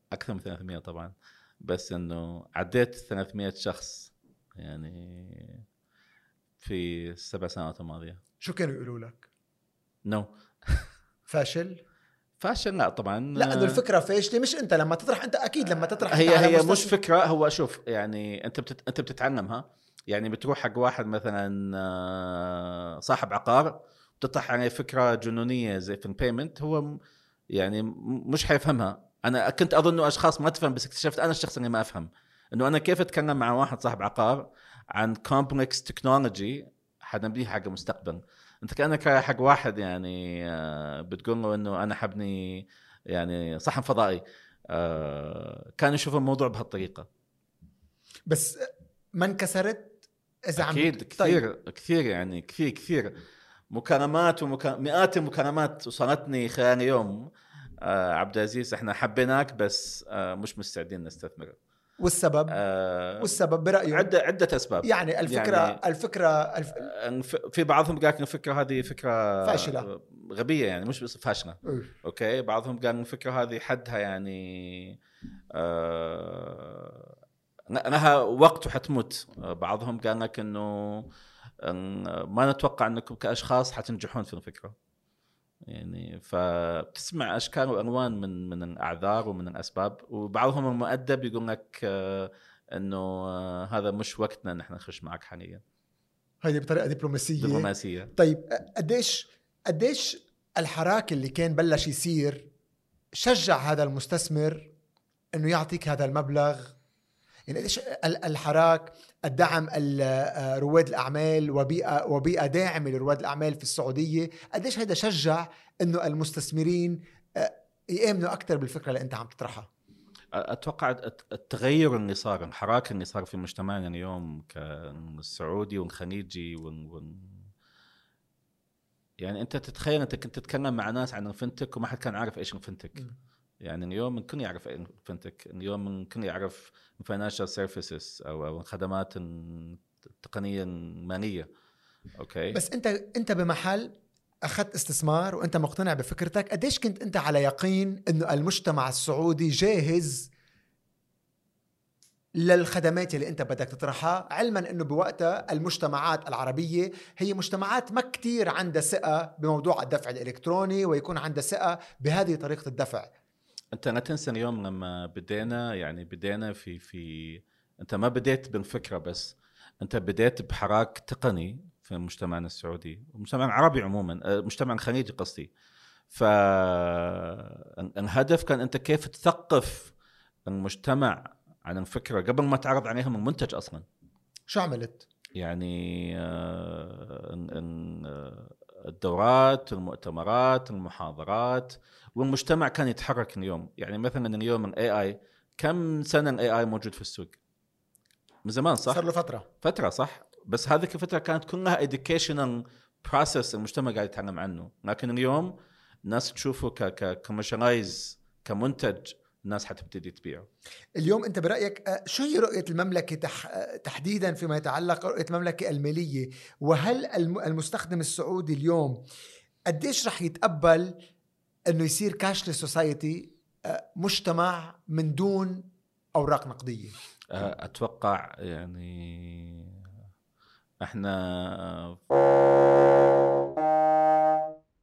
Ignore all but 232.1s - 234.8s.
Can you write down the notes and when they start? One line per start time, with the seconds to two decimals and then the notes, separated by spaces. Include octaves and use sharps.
232.11 C#2
233.57 D#3